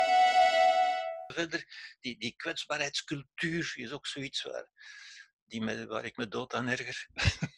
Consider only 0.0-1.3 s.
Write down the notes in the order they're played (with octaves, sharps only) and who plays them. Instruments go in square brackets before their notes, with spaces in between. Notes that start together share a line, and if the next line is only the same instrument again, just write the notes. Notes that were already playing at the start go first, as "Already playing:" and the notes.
Already playing: [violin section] E5 F#5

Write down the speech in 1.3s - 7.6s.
verder. Die, die kwetsbaarheidscultuur is ook zoiets waar, die me, waar ik me dood aan erger.